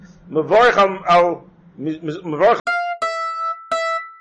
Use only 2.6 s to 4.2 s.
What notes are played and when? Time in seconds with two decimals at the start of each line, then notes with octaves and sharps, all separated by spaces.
2.67 F5
3.02 E5
3.72 E5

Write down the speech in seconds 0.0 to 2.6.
Mavarich al Mavarich